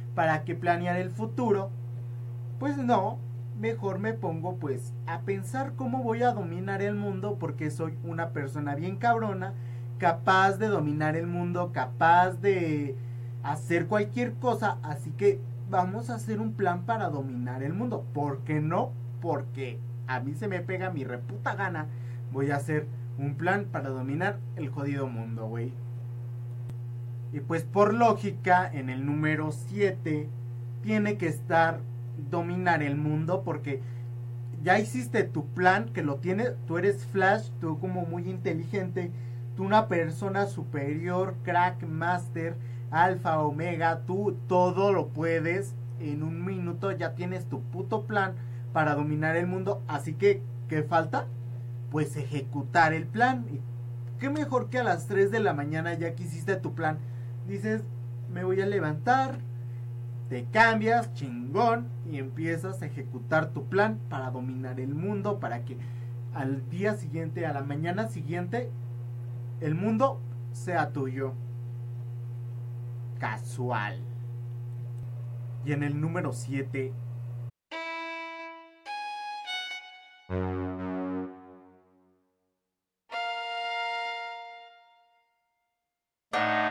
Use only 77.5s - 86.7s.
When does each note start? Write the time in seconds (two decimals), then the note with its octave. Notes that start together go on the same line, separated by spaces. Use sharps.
77.71 E4
78.86 G#5
79.47 F#5
80.29 F#2
80.78 F#2
83.10 A#4 F5
86.33 A2 D4 D#4 F#5